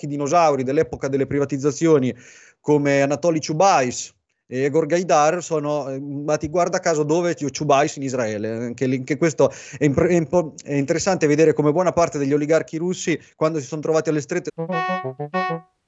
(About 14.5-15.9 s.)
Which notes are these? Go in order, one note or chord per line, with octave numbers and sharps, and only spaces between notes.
E3
F#3
E3 F#4
F#3
C3
D3
F#3 F#4
E3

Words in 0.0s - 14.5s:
dinosauri dell'epoca delle privatizzazioni, come Anatoly Chubais e Egor Gaidar sono andati guarda caso dove Chubais in Israele. Anche, anche questo è, impre- è, interessante vedere come buona parte degli oligarchi russi, quando si sono trovati alle strette,